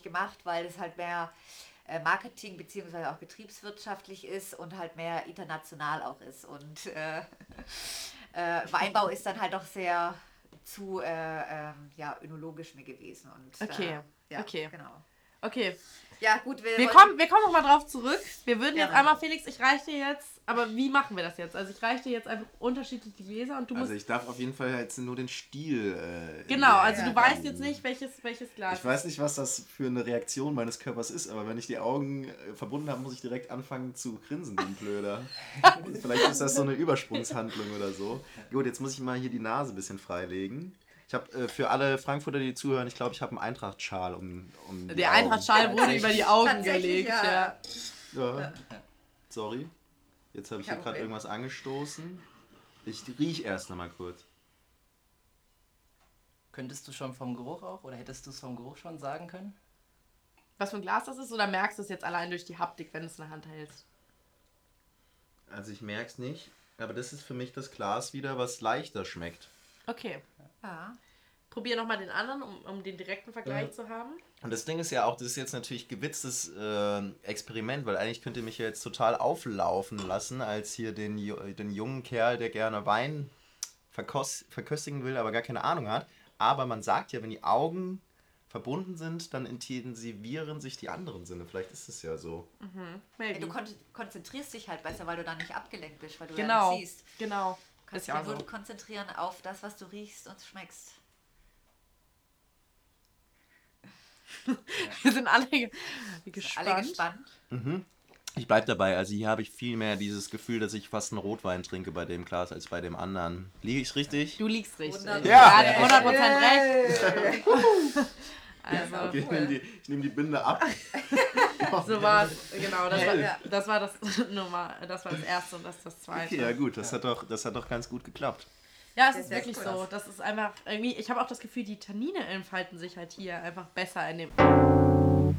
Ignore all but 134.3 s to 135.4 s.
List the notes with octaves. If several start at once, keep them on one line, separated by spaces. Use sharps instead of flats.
F#2 D3 F#3 C4